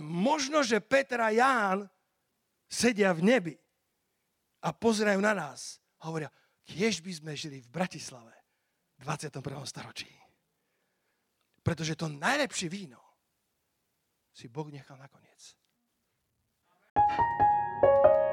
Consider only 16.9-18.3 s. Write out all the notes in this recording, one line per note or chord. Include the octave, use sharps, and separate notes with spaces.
G#5
A#5
G#5
C#5
D#5